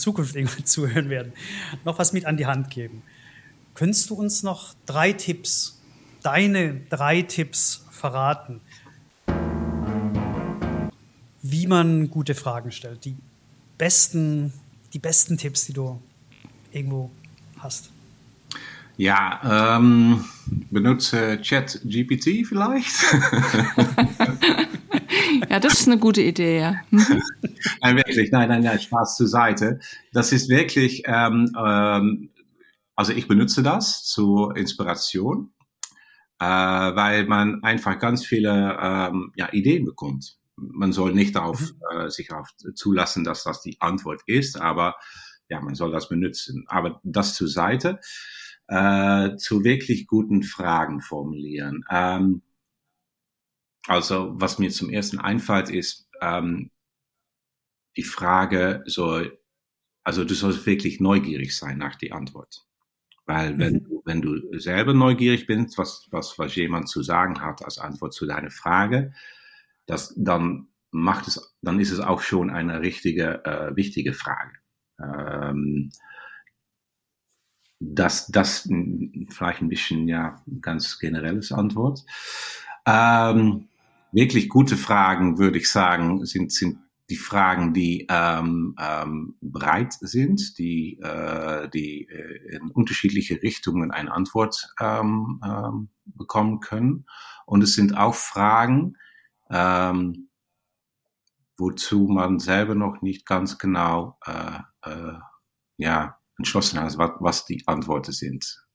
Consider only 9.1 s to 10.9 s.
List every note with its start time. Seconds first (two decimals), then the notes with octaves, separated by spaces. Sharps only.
9.28 A1 D#2 A2 F3
9.87 G#2 A3
10.14 E2 G#2 C3 E3
10.33 G#1 D3 F3
10.61 G#1 D#2 F3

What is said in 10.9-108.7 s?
wie man gute Fragen stellt? Die besten, die besten Tipps, die du irgendwo hast? Ja, ähm, benutze Chat GPT vielleicht. ja, das ist eine gute Idee, ja. Nein, wirklich, nein, nein, nein, Spaß zur Seite. Das ist wirklich, ähm, ähm, also ich benutze das zur Inspiration, äh, weil man einfach ganz viele ähm, ja, Ideen bekommt. Man soll nicht darauf, mhm. äh, sich auf zulassen, dass das die Antwort ist, aber ja, man soll das benutzen. Aber das zur Seite äh, zu wirklich guten Fragen formulieren. Ähm, also was mir zum ersten einfällt, ist ähm, die Frage soll, also du sollst wirklich neugierig sein nach die Antwort. Weil wenn, mhm. du, wenn du selber neugierig bist, was, was, was jemand zu sagen hat als Antwort zu deiner Frage, das, dann macht es, dann ist es auch schon eine richtige, äh, wichtige Frage. Ähm, das, das vielleicht ein bisschen, ja, ganz generelles Antwort. Ähm, wirklich gute Fragen, würde ich sagen, sind, sind die Fragen, die ähm, ähm, breit sind, die, äh, die äh, in unterschiedliche Richtungen eine Antwort ähm, ähm, bekommen können. Und es sind auch Fragen, ähm, wozu man selber noch nicht ganz genau äh, äh, ja, entschlossen hast, was, was die Antworten sind.